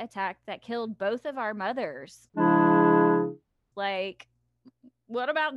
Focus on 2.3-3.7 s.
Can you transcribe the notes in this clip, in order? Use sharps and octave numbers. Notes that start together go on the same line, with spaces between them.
C#3 F3 G#3 D4 E4 G#4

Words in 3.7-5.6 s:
Like, what about